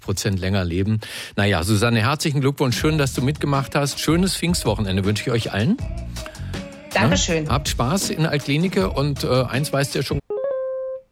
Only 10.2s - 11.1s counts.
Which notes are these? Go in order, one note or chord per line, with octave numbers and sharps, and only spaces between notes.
G#4
C5
C#5
C5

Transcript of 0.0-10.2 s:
Prozent länger leben. Naja, Susanne, herzlichen Glückwunsch. Schön, dass du mitgemacht hast. Schönes Pfingstwochenende wünsche ich euch allen. Dankeschön. Ja, habt Spaß in Altklinike und äh, eins weißt du ja schon